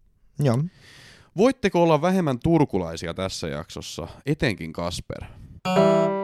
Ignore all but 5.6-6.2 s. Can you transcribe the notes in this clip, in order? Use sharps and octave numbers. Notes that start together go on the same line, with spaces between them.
F#3
E3 G3